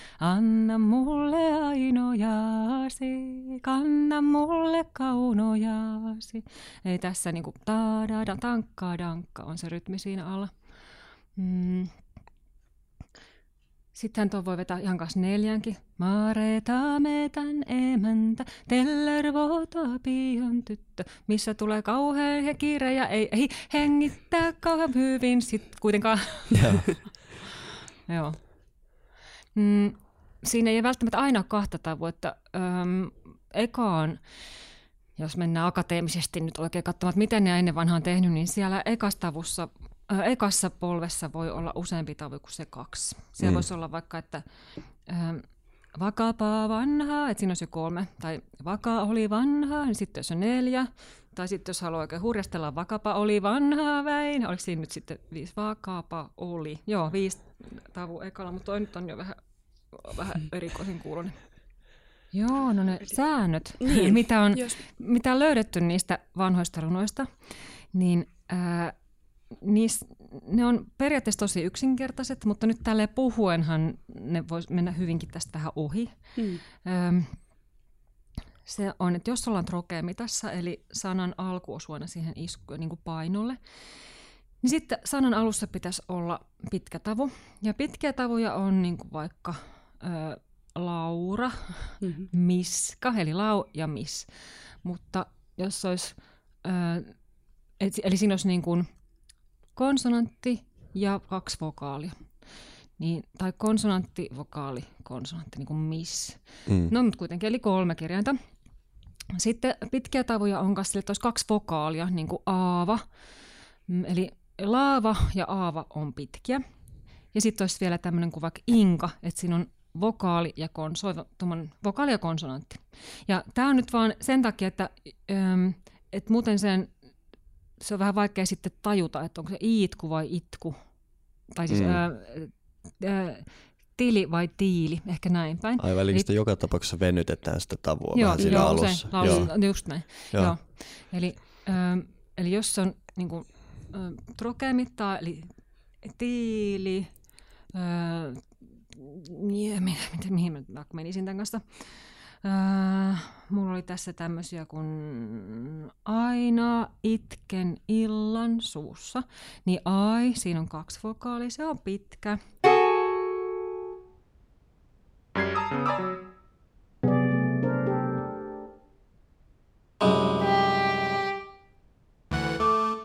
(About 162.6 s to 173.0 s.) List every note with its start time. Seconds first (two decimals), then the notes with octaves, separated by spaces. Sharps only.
162.64 F#4 G#4 A4
165.35 F#2 G3 G#6 C7
165.55 A5 A#5 D#6 E6
165.71 C#3 B3
165.86 D5 G#5 A#5 B5 D6 E6
165.98 F#3
167.03 C3 F#3 B3 G#4 D5
167.31 A3
167.63 D4 A#4 C5
167.86 G4 A4
170.01 C2 F#2 G#3
170.42 G4
172.31 D2 E3 F#5
172.60 A3 D6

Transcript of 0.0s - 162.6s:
anna mulle ainojaasi, kanna mulle kaunojaasi. Ei tässä niinku taada, tankka, dankka on se rytmi siinä alla. Mm. Sitten tuo voi vetää ihan kanssa neljänkin. Mareta metän emäntä, teller pion tyttö, missä tulee kauhean kiire ja ei, ei hengittää kauhean hyvin sit kuitenkaan. Joo. Mm, siinä ei välttämättä aina kahta tavoitetta. Öm, ekaan, jos mennään akateemisesti nyt oikein katsomaan, että miten ne ennen vanhaan tehnyt, niin siellä ekastavussa ekassa polvessa voi olla useampi tavu kuin se kaksi. Siellä mm. voisi olla vaikka, että vakapaa vanhaa, että siinä olisi jo kolme, tai vaka oli vanhaa, niin sitten jos on neljä, tai sitten jos haluaa oikein hurjastella, vakapa oli vanhaa väin, oliko siinä nyt sitten viisi, vakapa oli, joo, viisi tavu ekalla, mutta toi nyt on jo vähän, vähän erikoisin kuulonen. Joo, no ne säännöt, niin, mitä, on, jos... mitä on löydetty niistä vanhoista runoista, niin ää, niis, ne on periaatteessa tosi yksinkertaiset, mutta nyt tälle puhuenhan ne voisi mennä hyvinkin tästä vähän ohi. Hmm. Öm, se on, että jos ollaan trokeemitassa, eli sanan alku osuu aina siihen isku, niin kuin painolle, niin sitten sanan alussa pitäisi olla pitkä tavu. Ja pitkiä tavuja on niin kuin vaikka ö, Laura, mm-hmm. Miska, eli lau ja mis. Mutta jos olisi, ö, et, eli siinä olisi niin kuin konsonantti ja kaksi vokaalia. Niin, tai konsonantti, vokaali, konsonantti, niin kuin miss. Mm. No, mutta kuitenkin, eli kolme kirjainta. Sitten pitkiä tavoja on kanssa, että olisi kaksi vokaalia, niin kuin aava. Mm, eli laava ja aava on pitkiä. Ja sitten olisi vielä tämmöinen kuin vaikka inka, että siinä on vokaali ja, konso, vokaali ja konsonantti. Ja tämä on nyt vaan sen takia, että, että muuten sen se on vähän vaikea sitten tajuta, että onko se iitku vai itku. Tai siis mm. ää, ää, tili vai tiili, ehkä näin päin. Aivan, eli sitä joka tapauksessa venytetään sitä tavua joo, vähän siinä joo, alussa. Se, laulu, joo. Just näin, joo. joo. Eli, ää, eli jos on niin kuin, ää, trokea mittaa, eli tiili, ää, mihin, mihin mä menisin tämän kanssa, Äh, mulla oli tässä tämmöisiä kuin aina itken illan suussa. Niin ai, siinä on kaksi vokaalia, se on pitkä.